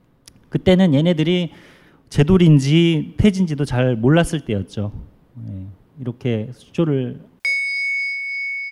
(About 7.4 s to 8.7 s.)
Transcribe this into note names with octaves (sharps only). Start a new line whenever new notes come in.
C#7